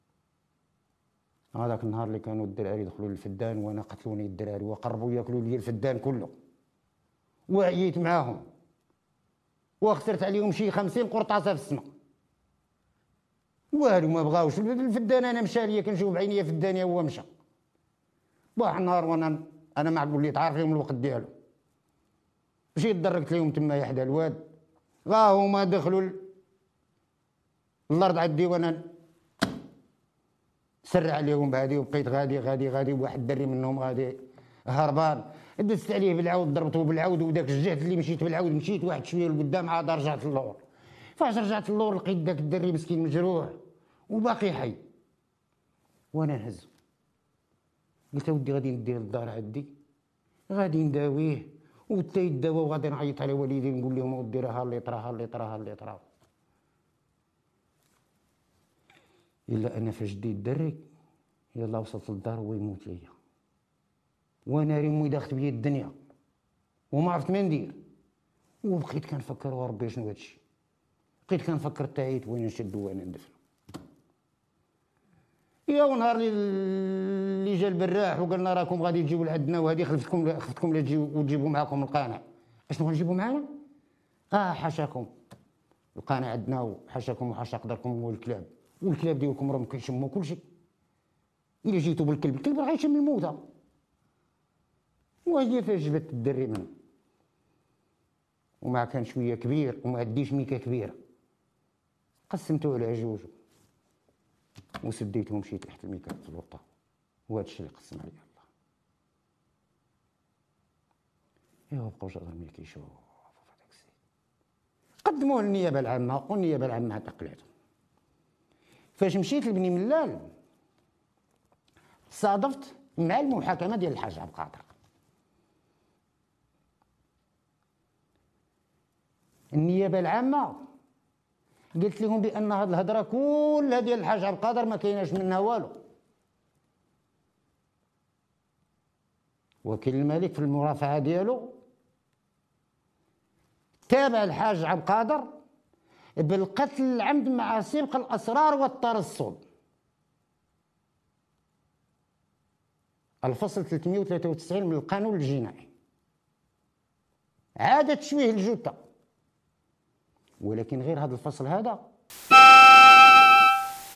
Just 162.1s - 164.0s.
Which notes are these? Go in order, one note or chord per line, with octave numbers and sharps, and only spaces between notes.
G5 E6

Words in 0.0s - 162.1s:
هذاك النهار اللي كانوا الدراري يدخلوا للفدان وأنا قتلوني الدراري وقربوا ياكلوا لي الفدان كله. وعييت معاهم. وخسرت عليهم شي خمسين قرطاسة في السنة والو ما بغاوش. الفدان أنا مشى ليا كنشوف بعينيا في الدانيه هو مشى. واحد النهار وأنا أنا معقول لي تعرف لهم الوقت ديالو. مشيت دركت لهم تما حدا الواد. غا هما دخلوا الأرض عندي وأنا سرع عليهم بهادي وبقيت غادي غادي غادي واحد دري منهم غادي. هربان. دزت عليه بالعود ضربته بالعود وداك الجهد اللي مشيت بالعود مشيت واحد شوية لقدام عاد رجعت اللور فاش رجعت اللور لقيت داك الدري مسكين مجروح وباقي حي. وأنا نهز. قلت ودي غادي ندير الدار عندي. غادي نداويه وتا يداوى وغادي نعيط على والدي نقول لهم ودي راه اللي طرا اللي طرا اللي طرا. إلا أنا فاش ديت الدري يلا وصلت للدار هو يموت ليا. وأنا ريمو داخت بيا الدنيا. وما عرفت ما ندير. وبقيت كنفكر وربي شنو هادشي. بقيت كنفكر تاعيت وين نشد وأنا ندفن. يا ونهار اللي جا البراح وقالنا راكم غادي تجيبوا لعندنا وهذه خلفتكم خفتكم لا تجيبوا وتجيبوا معكم القانع. اشنو غنجيبوا معانا؟ آه حاشاكم القانع عندنا وحاشاكم وحاشا قدركم هو الكلاب والكلاب ديالكم راهم كيشموا كل شيء إلا جيتوا بالكلب الكلب راه يشم الموتى. وهي فاش جبت الدري من ومع كان شوية كبير وما عنديش ميكا كبيرة. قسمته على جوج. وسديته ومشيت تحت الميكا في الورطه وهذا الشيء اللي قسم عليا الله. ايوا بقاو جرامي كيشوفوا في هذاك السيد قدموه للنيابه العامة والنيابة العامة اعتقلته فاش مشيت لبني ملال صادفت مع المحاكمة ديال الحاج عبد القادر. النيابة العامة. قلت لهم بأن هذه الهضرة كلها ديال الحاج عبد القادر ما كايناش منها والو. وكيل الملك في المرافعة ديالو. تابع الحاج عبد القادر بالقتل العمد مع سبق الأسرار والترصد الفصل 393 من القانون الجنائي. عاد تشويه الجثه ولكن غير هذا الفصل هذا